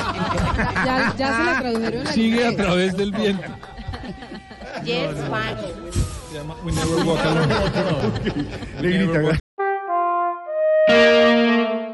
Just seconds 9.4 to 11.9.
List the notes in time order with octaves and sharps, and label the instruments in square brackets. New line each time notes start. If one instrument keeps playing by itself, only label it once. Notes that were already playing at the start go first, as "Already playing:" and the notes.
[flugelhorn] G4
F4
D#5
[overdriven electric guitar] A#3
[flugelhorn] A3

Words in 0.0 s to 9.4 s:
Ya, ya se la tradujeron sigue a través del viento. Yes, fine. Se llama We Never Walk Alone. negrita, Never walk gracias.